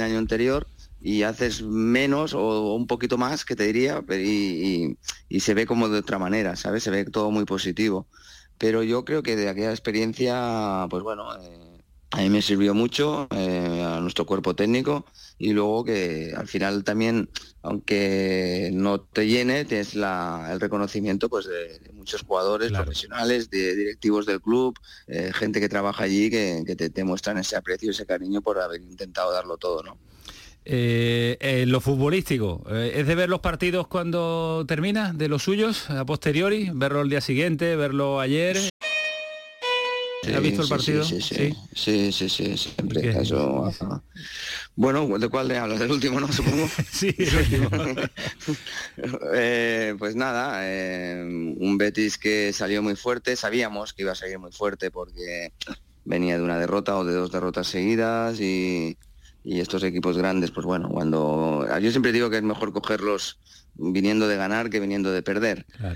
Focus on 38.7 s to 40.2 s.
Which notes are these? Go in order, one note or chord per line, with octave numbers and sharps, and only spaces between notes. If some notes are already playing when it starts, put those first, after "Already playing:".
D#5
B4